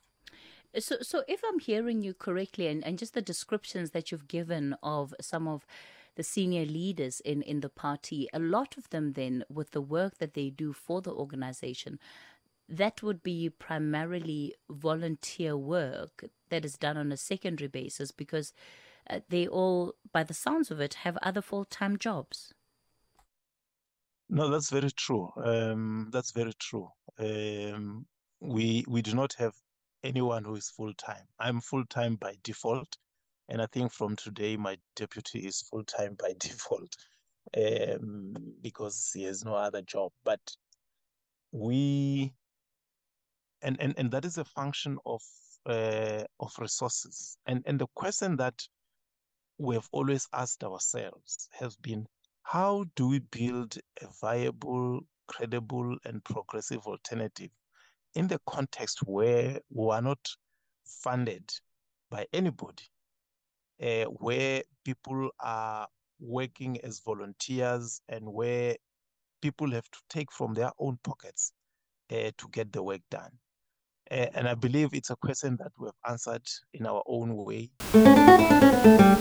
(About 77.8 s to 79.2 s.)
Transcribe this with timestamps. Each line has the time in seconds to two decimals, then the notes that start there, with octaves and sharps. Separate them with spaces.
77.94 A3
78.05 C#4
78.16 D4
78.27 F#4
78.39 E4
78.50 D4
78.61 C#4
78.72 B3
78.84 A3
78.99 G3